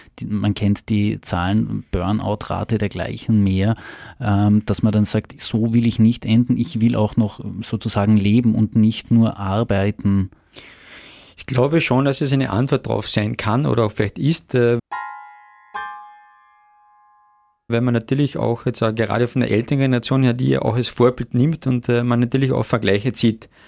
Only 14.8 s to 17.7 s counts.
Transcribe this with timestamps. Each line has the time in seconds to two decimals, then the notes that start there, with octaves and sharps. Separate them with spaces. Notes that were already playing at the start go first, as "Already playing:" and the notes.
14.91 G#5 A5 B5 C6 F6 A#6
15.74 G#5 C6 D6 G6 A6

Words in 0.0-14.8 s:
die, man kennt die Zahlen, Burnout-Rate dergleichen mehr, ähm, dass man dann sagt, so will ich nicht enden, ich will auch noch sozusagen leben und nicht nur arbeiten? Ich glaube schon, dass es eine Antwort darauf sein kann oder auch vielleicht ist, äh,